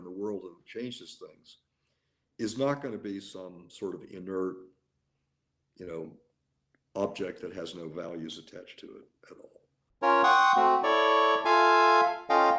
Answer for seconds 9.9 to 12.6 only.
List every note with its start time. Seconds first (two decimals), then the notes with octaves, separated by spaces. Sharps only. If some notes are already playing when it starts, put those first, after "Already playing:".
10.02 C#4 F4 A#4 C#5
10.24 F#5 G5 C6 C#6 D#6
10.56 A3 C4 F#4
10.83 E4 A4 C#5 D5 C#6
11.45 F4 A4 E5 F5 G#5
12.30 C#4 F4 A4 D#5 F5 G5